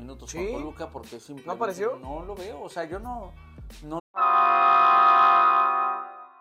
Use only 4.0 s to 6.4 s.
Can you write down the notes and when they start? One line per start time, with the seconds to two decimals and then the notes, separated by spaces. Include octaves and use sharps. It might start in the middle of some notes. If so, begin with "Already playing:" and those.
4.17 G3 C4 F4 F#4 D#6